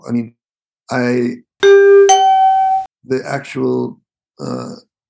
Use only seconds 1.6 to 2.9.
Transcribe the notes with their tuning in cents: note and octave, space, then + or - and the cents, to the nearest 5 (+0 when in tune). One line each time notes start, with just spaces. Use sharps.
G4 +25
G5 -40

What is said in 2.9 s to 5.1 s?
the actual uh,